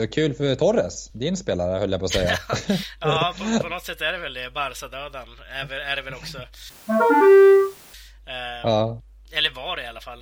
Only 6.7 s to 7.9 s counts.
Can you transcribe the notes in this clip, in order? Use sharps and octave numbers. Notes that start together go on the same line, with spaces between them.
A3
A#4
D4
G4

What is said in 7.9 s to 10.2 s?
Eh, ja. Eller var det i alla fall.